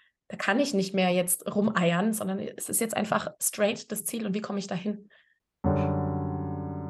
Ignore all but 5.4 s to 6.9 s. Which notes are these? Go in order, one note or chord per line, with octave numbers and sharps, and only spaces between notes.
F#2 D3 G3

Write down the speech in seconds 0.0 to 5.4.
Da kann ich nicht mehr jetzt rumeiern, sondern es ist jetzt einfach straight das Ziel und wie komme ich dahin?